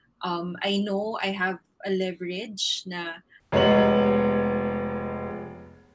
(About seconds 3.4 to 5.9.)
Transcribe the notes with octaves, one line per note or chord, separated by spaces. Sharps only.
F1 G#3 B3 C#5 F#7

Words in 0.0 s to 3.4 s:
um I know I have a leverage na